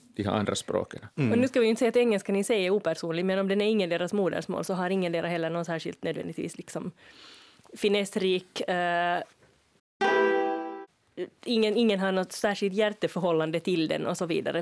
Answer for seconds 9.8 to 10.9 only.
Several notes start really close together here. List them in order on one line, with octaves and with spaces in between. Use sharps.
G4 B4 E4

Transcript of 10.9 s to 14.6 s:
ingen, ingen har något särskilt hjärteförhållande till den och så vidare.